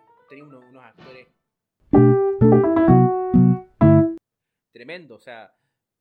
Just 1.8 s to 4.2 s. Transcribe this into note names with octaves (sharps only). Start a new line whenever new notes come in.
B2 A3 D4 G4
B2 A3 D4 A4
G4
E4
E4
C3 F#3 B3 F#4
C3 F#3 B3
G2 D3 A3 E4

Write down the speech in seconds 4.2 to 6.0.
tremendos o sea